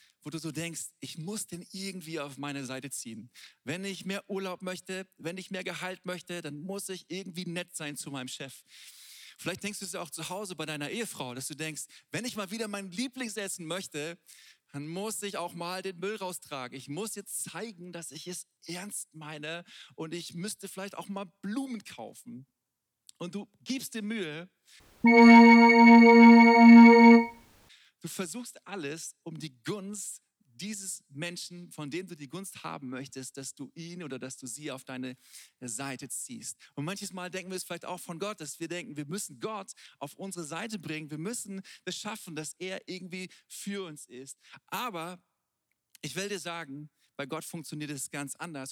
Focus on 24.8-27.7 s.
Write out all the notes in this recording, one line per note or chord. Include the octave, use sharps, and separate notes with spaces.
A#3 A#5 C#7